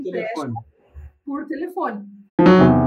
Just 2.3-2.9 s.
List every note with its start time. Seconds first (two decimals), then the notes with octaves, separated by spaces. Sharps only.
2.39 F3
2.46 F#3
2.57 E2 C3 D#3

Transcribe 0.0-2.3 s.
empréstimo por telefone.